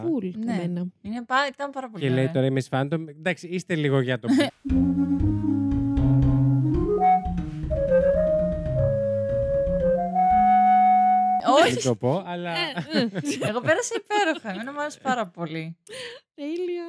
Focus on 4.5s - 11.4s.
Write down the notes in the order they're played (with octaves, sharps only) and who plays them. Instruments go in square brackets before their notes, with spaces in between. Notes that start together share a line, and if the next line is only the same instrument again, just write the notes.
[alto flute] C#4
[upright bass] F2 [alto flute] C4
[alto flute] C#4
C#4
C#4
[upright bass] G#2 [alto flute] D#4
[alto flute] C#4
[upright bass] A#2
C3
C3
[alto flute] D#4
[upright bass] F#3 [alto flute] F4
[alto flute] G#4
F#5
[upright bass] F3
D#3
C3
[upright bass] C#3 [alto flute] D#5
[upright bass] D#3 [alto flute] C#5
[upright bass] F3 [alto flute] C5
[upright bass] F#3 [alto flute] C#5
[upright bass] F3 [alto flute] D#5
[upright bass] D#3
F3
D#3
C3
[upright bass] G#2 [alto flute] C#5
[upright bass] A#2
C#3
D#3
F3
[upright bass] F#3 [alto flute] C5
[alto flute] F5
F#5
[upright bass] G#3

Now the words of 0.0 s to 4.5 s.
full Ναι. εμένα. Είναι πά- ήταν πάρα πολύ Και λέει ωραία. τώρα η Miss Phantom, εντάξει, είστε λίγο για το